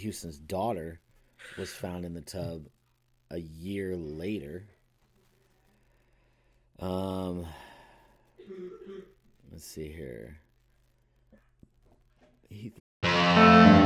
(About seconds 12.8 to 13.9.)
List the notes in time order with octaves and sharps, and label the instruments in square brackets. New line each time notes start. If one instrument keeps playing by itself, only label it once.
[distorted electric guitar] F2
[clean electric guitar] A3
G2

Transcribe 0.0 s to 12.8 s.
Houston's daughter was found in the tub a year later. Um, let's see here. Heath